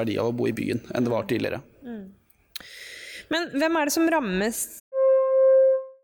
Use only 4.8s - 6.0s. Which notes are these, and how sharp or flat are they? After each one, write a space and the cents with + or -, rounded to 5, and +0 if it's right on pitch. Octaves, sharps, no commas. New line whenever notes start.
C5 +20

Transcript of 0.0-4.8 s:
verdi av å bo i byen enn det var tidligere. Mm. Men hvem er det som rammes